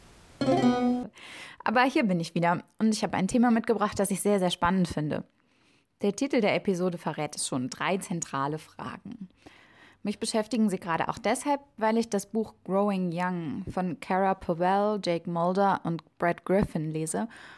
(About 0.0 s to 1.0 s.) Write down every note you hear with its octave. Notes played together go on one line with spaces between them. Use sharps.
C#4
C4
F4
G4
B3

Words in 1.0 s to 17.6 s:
Aber hier bin ich wieder und ich habe ein Thema mitgebracht, das ich sehr, sehr spannend finde. Der Titel der Episode verrät es schon, drei zentrale Fragen. Mich beschäftigen sie gerade auch deshalb, weil ich das Buch Growing Young von Cara Powell, Jake Mulder und Brad Griffin lese